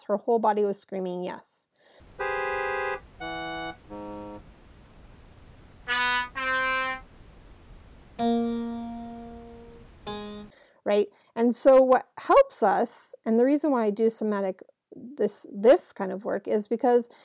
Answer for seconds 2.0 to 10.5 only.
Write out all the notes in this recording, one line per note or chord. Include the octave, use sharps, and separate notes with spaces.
G4 G#4 B4 C5
E3 F#5
G#2
B3
C4
A#3
G#3